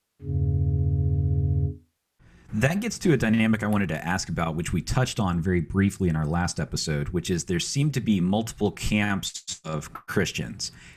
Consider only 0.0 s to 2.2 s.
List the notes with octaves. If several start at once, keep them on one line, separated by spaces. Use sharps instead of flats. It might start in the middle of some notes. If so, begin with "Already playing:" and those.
E2 G2 C#3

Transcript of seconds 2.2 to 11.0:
That gets to a dynamic I wanted to ask about, which we touched on very briefly in our last episode, which is there seem to be multiple camps of Christians.